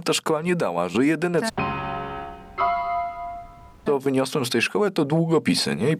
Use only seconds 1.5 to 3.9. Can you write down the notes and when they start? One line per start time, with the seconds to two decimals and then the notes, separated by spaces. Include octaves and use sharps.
1.57 C#2 F#3 C6 D#7
2.58 F5 B5 C#6 D#6 E6 C7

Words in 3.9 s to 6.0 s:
co wyniosłem z tej szkoły to długopisy, nie?